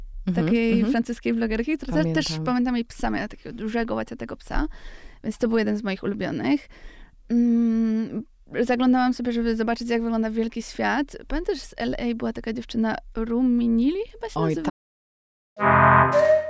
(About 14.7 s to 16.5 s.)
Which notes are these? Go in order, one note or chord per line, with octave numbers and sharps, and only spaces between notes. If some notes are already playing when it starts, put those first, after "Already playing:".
F2 C3 E3 G#3
D5
D#5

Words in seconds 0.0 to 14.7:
Mhm, takiej mhm. francuskiej blogerki, która też, Pamiętam. też pamiętam jej psa, miała takiego dużego, łaciatego psa, więc to był jeden z moich ulubionych. Mm, zaglądałam sobie, żeby zobaczyć, jak wygląda wielki świat. Pamiętasz, z LA była taka dziewczyna Ruminili chyba się Oj, nazywa?